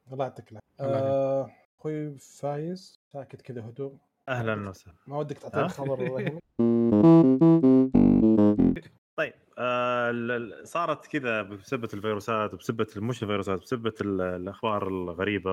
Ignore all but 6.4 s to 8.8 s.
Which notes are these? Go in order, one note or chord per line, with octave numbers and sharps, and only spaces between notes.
A#2
G#2
E3
C3
E3
C3
G1
A2
G#2
F1